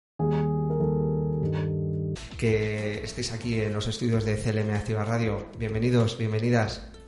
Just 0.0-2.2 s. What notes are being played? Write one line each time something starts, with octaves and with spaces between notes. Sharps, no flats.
D#2 D#3 G3 G#4
A#4
D#2 D#3 G3 A4
G2 D#3 G3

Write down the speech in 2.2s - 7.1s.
que estéis aquí en los estudios de CLM Activa Radio. Bienvenidos, bienvenidas.